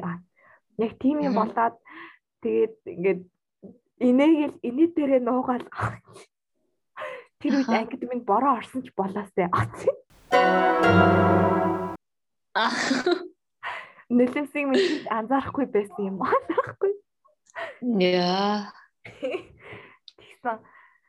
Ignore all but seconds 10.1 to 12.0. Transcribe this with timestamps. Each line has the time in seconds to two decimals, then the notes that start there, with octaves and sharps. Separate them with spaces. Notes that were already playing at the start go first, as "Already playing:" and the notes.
10.32 F#3 C4 E4 B4 C#5 F#5
10.83 G2 F3 G4 A#4 F5